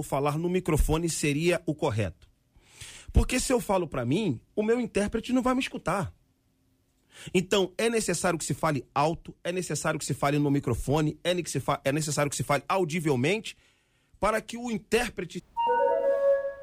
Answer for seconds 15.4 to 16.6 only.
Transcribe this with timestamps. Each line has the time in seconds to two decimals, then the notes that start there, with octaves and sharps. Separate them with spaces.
15.57 A#5
15.68 B4
15.79 C#5
15.90 E5
16.01 C#5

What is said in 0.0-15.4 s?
ou falar no microfone seria o correto? Porque se eu falo para mim, o meu intérprete não vai me escutar. Então, é necessário que se fale alto, é necessário que se fale no microfone, é, é necessário que se fale audivelmente, para que o intérprete